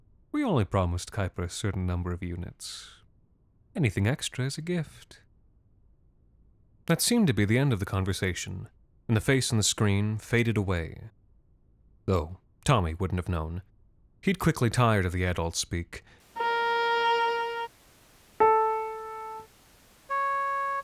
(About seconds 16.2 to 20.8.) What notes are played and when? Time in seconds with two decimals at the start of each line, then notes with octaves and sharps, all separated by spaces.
16.39 A#4
18.40 A4
20.10 C#5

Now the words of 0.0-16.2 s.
We only promised Kuiper a certain number of units. Anything extra is a gift. That seemed to be the end of the conversation, and the face on the screen faded away. Though Tommy wouldn't have known. He'd quickly tired of the adult speak